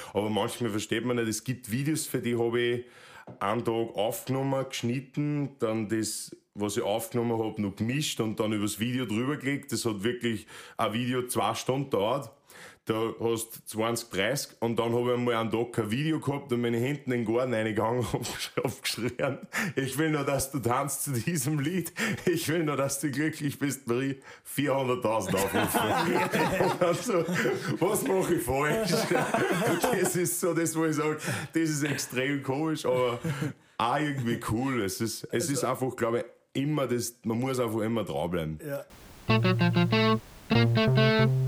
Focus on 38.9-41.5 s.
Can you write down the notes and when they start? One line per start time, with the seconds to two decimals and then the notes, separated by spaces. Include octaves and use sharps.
39.29 A#2 A3
39.44 F#3
39.61 F3
39.76 F3
39.92 A3
40.51 A3
40.55 A#2 A#3
40.77 A3
40.87 C3
40.97 A3
41.19 C3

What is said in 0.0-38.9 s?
Aber manchmal versteht man nicht, es gibt Videos, für die habe ich einen Tag aufgenommen, geschnitten, dann das, was ich aufgenommen habe, noch gemischt und dann übers Video drüber gelegt. Das hat wirklich ein Video zwei Stunden dauert. Da hast 20, 30 und dann habe ich einmal einen Tag kein Video gehabt und bin ich hinten in den Garten reingegangen und hab geschrien, ich will nur, dass du tanzt zu diesem Lied, ich will nur, dass du glücklich bist, Marie, 400.000 Aufrufe. und dann so, was mache ich falsch? das ist so das, wo ich sage, das ist extrem komisch, aber auch irgendwie cool. Es ist, es ist einfach, glaube ich, immer das, man muss einfach immer dranbleiben. Ja.